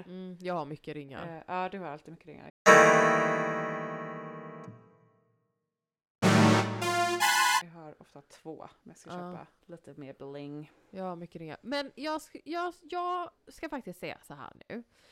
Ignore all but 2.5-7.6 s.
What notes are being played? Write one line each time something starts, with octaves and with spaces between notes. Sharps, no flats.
D#3 E3 G3 A3 A#3
A2 D#3 F#3 G3 A3
F4
G#5 A5 B5 C6 F#6